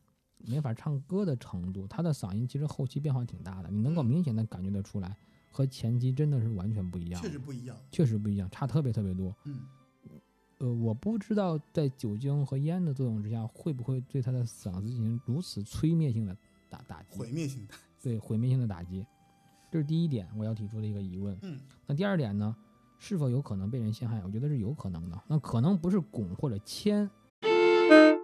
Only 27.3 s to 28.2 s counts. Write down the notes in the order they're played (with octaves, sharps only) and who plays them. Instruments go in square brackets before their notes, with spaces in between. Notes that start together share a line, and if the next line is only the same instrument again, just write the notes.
[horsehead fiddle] F4 A4
[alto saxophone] D#4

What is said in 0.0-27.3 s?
没法唱歌的程度。他的嗓音其实后期变化挺大的，你能够嗯明显的感觉得出来，和前期真的是完全不一样确，实不一样。确实不一样，差特别特别多。嗯，呃，我不知道在酒精和烟的作用之下，会不会对他的嗓子进行如此摧灭性的打打击，毁灭性的。对毁灭性的打击。这是第一点，我要提出的一个疑问。嗯那第二点呢，是否有可能被人陷害？我觉得是有可能的。那可能不是汞或者铅，